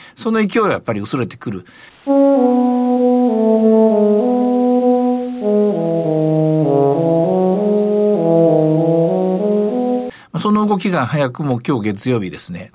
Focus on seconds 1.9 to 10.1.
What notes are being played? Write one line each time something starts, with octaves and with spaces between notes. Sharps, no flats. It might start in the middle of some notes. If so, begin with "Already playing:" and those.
C#4
B3
B3
A3
A3
G#3
B3
B3
G#3
E3
D#3
C#3
E3
F#3
G#3
E3
D#3
E3
F#3
G#3
B3